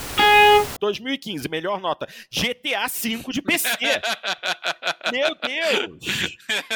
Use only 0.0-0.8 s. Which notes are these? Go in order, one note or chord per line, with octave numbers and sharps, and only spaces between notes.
G#4